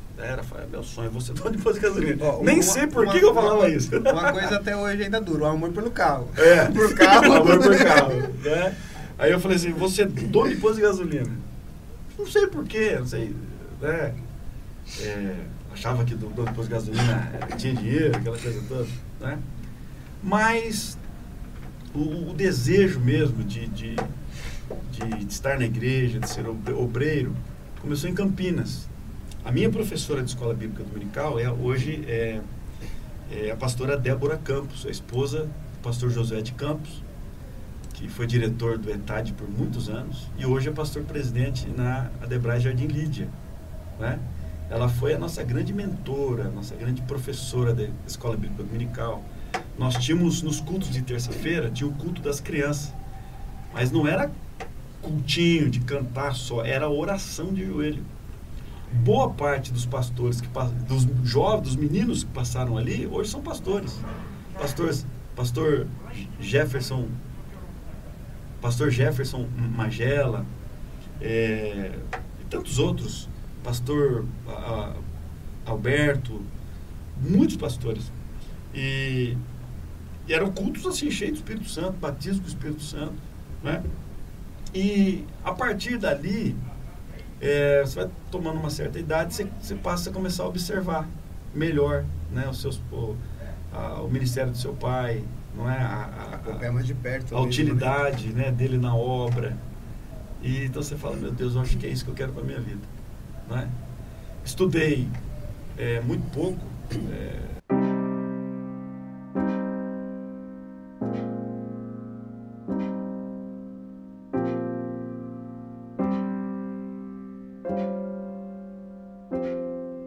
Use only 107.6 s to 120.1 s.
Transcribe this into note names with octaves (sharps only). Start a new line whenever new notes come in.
C3 G3 C4 D#4 G4
G3 C4 D#4
A#2 G#3 C4
G3 C4 D#4
A#2 F3 C4 G4
G3 C4 G4 C5
G3 C#4 F4 C5
F3 C4 G4 C5